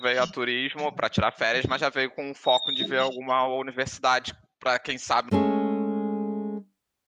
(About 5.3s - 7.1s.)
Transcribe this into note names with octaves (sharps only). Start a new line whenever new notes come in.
G#3 A3 C#4 G#4